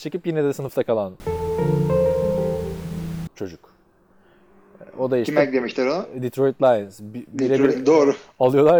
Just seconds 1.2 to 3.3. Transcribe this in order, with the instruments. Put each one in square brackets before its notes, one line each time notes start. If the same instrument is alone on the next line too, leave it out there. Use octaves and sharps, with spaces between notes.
[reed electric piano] E2 A4
D3 F3 A#4
E2 C5
A#4
E3 G3 A4
G4
E2
E3 G3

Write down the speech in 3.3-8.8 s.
çocuk. O da işte Kime demişler onu? Detroit Lions. Bi- Birebir Detroit, doğru. alıyorlar